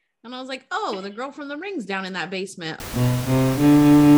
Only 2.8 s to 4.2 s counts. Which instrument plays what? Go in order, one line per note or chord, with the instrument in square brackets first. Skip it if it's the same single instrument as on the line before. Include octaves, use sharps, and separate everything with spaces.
[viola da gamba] B2
C3
D3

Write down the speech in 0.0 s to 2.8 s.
And I was like, oh, the girl from the rings down in that basement.